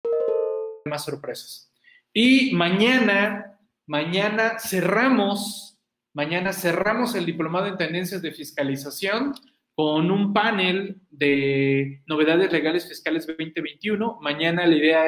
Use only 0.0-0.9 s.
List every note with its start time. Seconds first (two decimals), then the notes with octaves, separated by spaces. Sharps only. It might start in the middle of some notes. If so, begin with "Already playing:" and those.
0.05 A#4
0.12 D#5
0.20 C5
0.28 A4